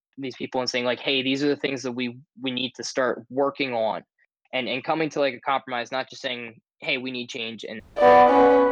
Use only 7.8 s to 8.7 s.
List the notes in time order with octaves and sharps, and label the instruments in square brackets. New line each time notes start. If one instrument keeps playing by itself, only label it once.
[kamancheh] B3 D5
C#4 B4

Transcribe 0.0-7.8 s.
these people and saying like hey these are the things that we we need to start working on and and coming to like a compromise not just saying hey we need change and